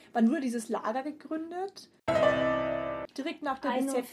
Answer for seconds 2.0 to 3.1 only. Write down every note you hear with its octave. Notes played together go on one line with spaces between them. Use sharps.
C2 C3 E3 E5
D#5
D5
D#5